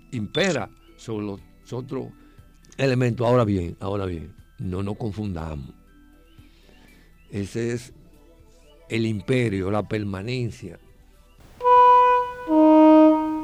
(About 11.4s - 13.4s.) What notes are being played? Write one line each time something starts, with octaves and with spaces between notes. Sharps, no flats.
B4
D#4